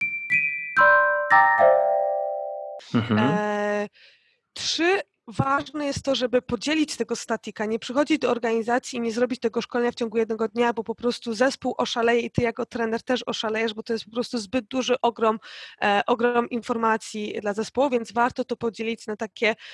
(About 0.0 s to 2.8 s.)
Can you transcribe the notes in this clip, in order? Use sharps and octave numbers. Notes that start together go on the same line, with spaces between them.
D7
B6 D7 D#7
D5 B5 C6 E6 G6
G5 A#5 D6 E6 A6 A#6
C5 D5 E5 F5 G5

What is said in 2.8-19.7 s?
Mhm. E, trzy, ważne jest to, żeby podzielić tego statika, nie przychodzić do organizacji i nie zrobić tego szkolenia w ciągu jednego dnia, bo po prostu zespół oszaleje i ty jako trener też oszalejesz, bo to jest po prostu zbyt duży ogrom, e, ogrom informacji dla zespołu, więc warto to podzielić na takie